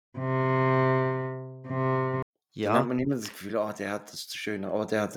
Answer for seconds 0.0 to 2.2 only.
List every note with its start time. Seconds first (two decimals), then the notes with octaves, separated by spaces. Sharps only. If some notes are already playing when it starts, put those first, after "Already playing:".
0.19 C3
1.67 C3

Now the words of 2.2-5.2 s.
Dann hat Ja, man immer das Gefühl, oh, der hat das Schöne, oh, der hat